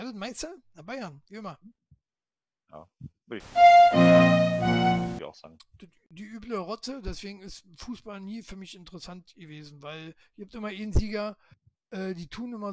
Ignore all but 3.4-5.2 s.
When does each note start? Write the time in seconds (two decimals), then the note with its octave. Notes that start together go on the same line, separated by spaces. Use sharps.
3.60 F5
3.94 A#2 F3 C4 D#5
4.62 C2 A#2 F3 F#5